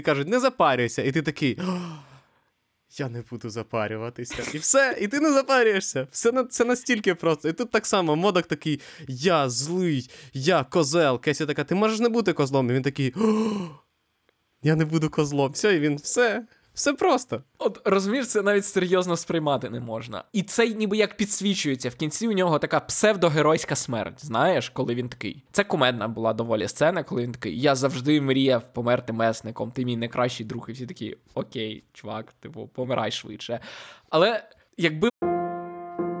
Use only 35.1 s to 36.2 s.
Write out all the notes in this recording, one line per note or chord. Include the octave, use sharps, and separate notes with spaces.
F3 F4
F3 F4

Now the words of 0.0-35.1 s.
кажуть, не запарюйся, і ти такий я не буду запарюватися. І все, і ти не запарюєшся. Все це настільки просто. І тут так само модок такий: я злий, я козел. Кесі така, ти можеш не бути козлом. І він такий. Я не буду козлом. Все, і він все. Все просто. От розумієш, це навіть серйозно сприймати не можна. І це ніби як підсвічується. В кінці у нього така псевдогеройська смерть. Знаєш, коли він такий. Це кумедна була доволі сцена, коли він такий. Я завжди мріяв померти месником, ти мій найкращий друг. І всі такі, окей, чувак, типу, помирай швидше. Але. Якби